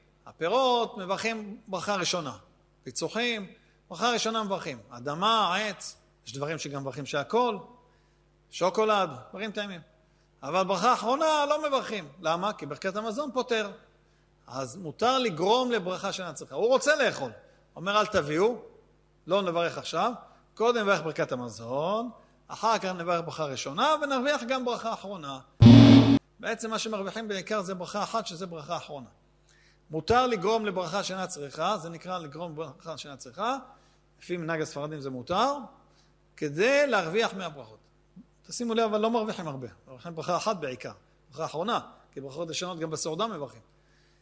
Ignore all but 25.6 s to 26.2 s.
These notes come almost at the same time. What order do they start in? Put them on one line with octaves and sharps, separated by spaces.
A#2 A#3 B3 C#4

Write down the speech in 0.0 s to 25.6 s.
הפירות מברכים ברכה ראשונה. פיצוחים, ברכה ראשונה מברכים. אדמה, עץ, יש דברים שגם מברכים שהכל, שוקולד, דברים טעימים. אבל ברכה אחרונה לא מברכים. למה? כי ברכת המזון פותר. אז מותר לגרום לברכה שאינה צריכה. הוא רוצה לאכול. אומר אל תביאו, לא נברך עכשיו, קודם נברך ברכת המזון, אחר כך נברך ברכה ראשונה ונרוויח גם ברכה אחרונה.